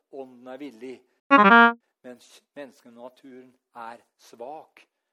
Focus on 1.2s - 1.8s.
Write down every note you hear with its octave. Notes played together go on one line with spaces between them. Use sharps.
C#4
G#3
G3
A#3